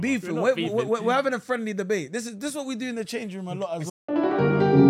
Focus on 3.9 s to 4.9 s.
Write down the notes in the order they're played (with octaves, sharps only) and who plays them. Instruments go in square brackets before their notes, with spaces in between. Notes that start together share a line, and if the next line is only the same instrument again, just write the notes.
[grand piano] D4
E4
F#4
G4
[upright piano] G1 [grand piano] A#4
[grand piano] G4
[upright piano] C#3 F#3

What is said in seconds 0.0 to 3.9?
beefing. We're We're, beefing. we're, we're having a friendly debate. This is this is what we do in the change room a lot as It's